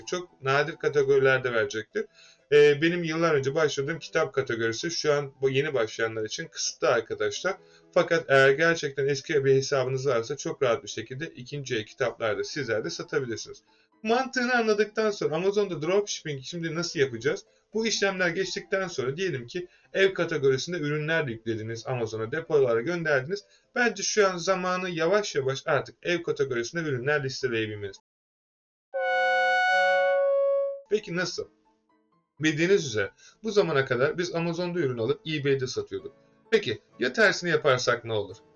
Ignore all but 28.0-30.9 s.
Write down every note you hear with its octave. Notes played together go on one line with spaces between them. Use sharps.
C5 F#5
C#5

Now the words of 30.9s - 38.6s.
Peki nasıl? Bildiğiniz üzere bu zamana kadar biz Amazon'da ürün alıp eBay'de satıyorduk. Peki ya tersini yaparsak ne olur?